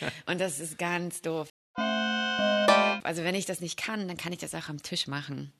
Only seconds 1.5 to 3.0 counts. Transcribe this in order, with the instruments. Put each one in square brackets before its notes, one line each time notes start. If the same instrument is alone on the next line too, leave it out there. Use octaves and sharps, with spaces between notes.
[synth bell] A3 E5 [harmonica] C5 F#5
[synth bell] G#3 [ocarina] D#5
[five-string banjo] A3 G4 D5 [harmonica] F4 C5 B5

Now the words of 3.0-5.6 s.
Also wenn ich das nicht kann, dann kann ich das auch am Tisch machen.